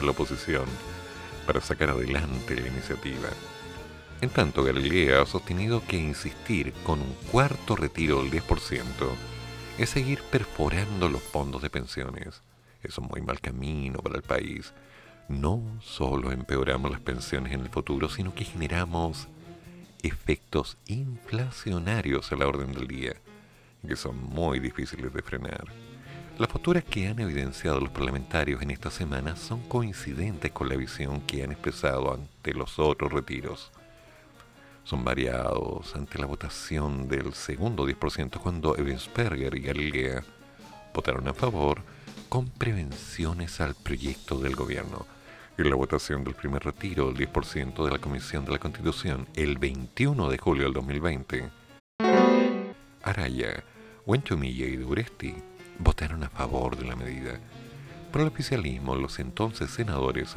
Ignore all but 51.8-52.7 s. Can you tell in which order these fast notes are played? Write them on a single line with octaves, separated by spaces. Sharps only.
A3 F#4 C5 G3 B3